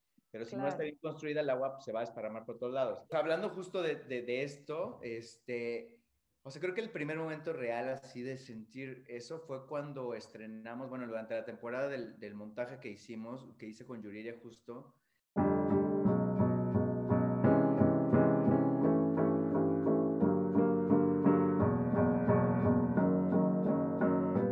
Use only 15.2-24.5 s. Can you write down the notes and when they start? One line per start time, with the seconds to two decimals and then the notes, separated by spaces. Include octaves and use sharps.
15.36 F1 F2 D3 G3
15.70 F1 F2 D3 G3
16.05 C#2 B2 F#3
16.39 C#2 B2 F#3
16.74 C#2 B2 F#3
17.09 C#2 B2 F#3
17.44 C3 E3 G#3 C#4
17.77 C3 E3 G#3 C#4
18.13 C3 E3 G#3 C#4
18.47 C3 E3 G#3 C#4
18.81 G2 E3 A3 C#4
19.17 G2 E3 A3 C#4
19.51 G2 E3 A3 C#4
19.86 G2 E3 A3 C#4
20.21 G2 D3 F#3 A#3
20.55 G2 D3 F#3 A#3
20.90 G2 D3 F#3 A#3
21.24 G2 D3 F#3 A#3
21.59 F#1 E2 B2
21.93 F#1 E2 B2
22.27 F#1 E2 B2
22.62 F#1 E2 B2
22.97 F#1 F#2 D#3 F#3
23.32 F#1 F#2 D#3 F#3
23.65 F#1 F#2 D#3 F#3
24.00 F#1 F#2 D#3 F#3
24.35 A#2 G3 B3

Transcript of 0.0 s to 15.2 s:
Pero si claro. no está bien construida, el agua pues, se va a desparramar por todos lados. Hablando justo de, de, de, esto, este, o sea, creo que el primer momento real así de sentir eso fue cuando estrenamos, bueno, durante la temporada del, del montaje que hicimos, que hice con Yuriria justo,